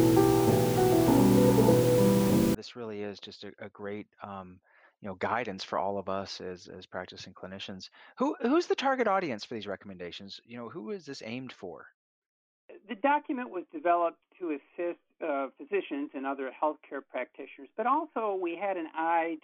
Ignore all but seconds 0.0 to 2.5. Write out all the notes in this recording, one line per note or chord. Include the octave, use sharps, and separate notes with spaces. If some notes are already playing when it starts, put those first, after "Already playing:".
Already playing: B1 A2 E3 A4
G4
B1 A2 E3
F#4
E4
B1 B2 C#4
G3
B3
B3
A3
B1 A2 E3 B3
B3
G3
F#1 E3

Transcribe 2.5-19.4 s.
this really is just a, a great um, you know guidance for all of us as as practicing clinicians. Who who's the target audience for these recommendations? You know who is this aimed for? The document was developed to assist uh, physicians and other healthcare practitioners but also we had an eye